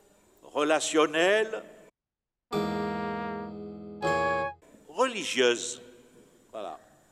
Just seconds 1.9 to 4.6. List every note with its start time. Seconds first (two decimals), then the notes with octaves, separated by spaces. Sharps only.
2.53 E2 G#2 A#3 D6
4.03 E2 A#2 C#5 G#5 C6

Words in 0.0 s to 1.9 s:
relationnelle,